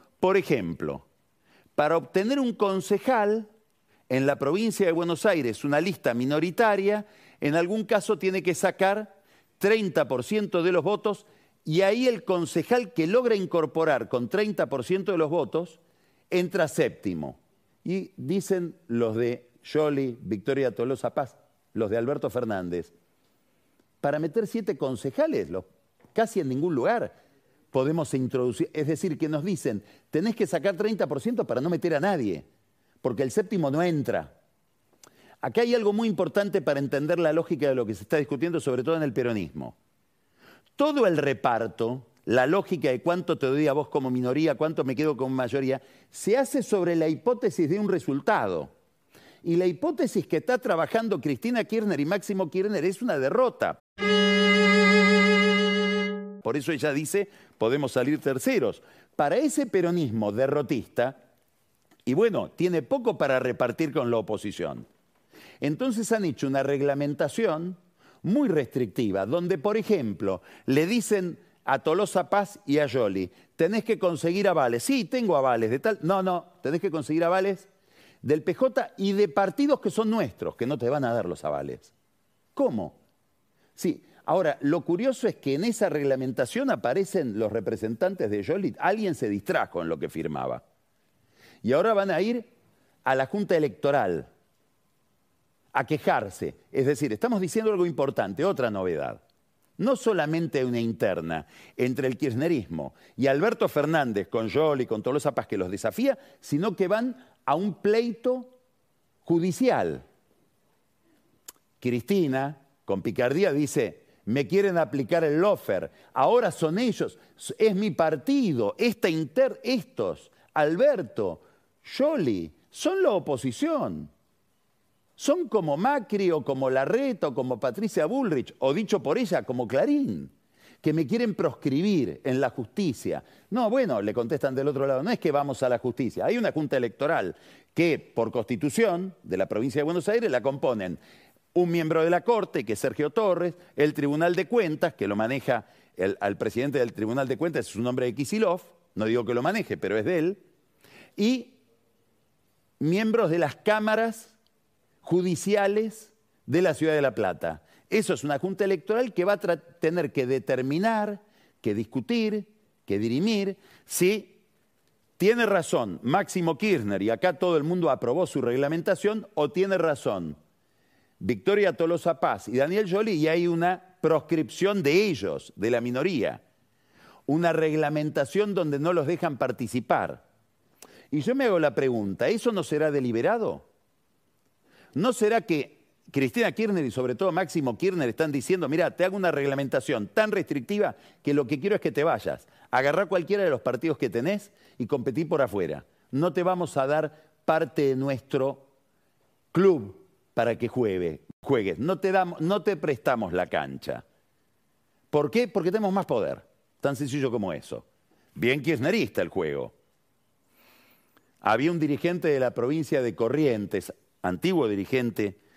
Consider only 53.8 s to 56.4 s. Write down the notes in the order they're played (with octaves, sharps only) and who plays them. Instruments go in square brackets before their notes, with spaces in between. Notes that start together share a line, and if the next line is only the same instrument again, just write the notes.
[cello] G3 G#4